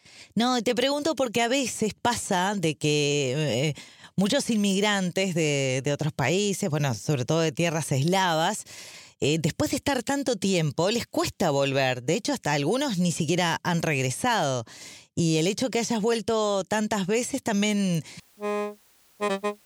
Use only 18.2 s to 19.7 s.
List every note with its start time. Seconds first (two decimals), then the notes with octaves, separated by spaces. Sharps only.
18.40 G#3
19.21 G#3
19.29 G3
19.44 G#3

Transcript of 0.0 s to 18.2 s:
No, te pregunto porque a veces pasa de que eh, muchos inmigrantes de, otros países, bueno, sobre todo de tierras eslavas, eh, después de estar tanto tiempo, les cuesta volver. De hecho, hasta algunos ni siquiera han regresado. Y el hecho que hayas vuelto tantas veces también